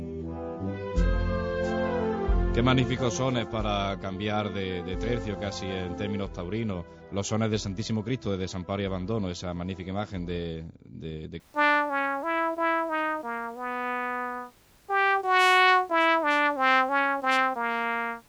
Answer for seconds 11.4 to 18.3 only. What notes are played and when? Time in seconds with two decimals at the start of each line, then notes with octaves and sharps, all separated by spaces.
11.56 D4
11.90 C#4
12.23 E4
12.57 E4
12.89 D#4
13.23 A#3
13.56 B3
14.89 G4
15.23 F#4
15.90 E4
16.23 D4
16.56 C4
16.89 C#4
17.22 C4
17.56 A#3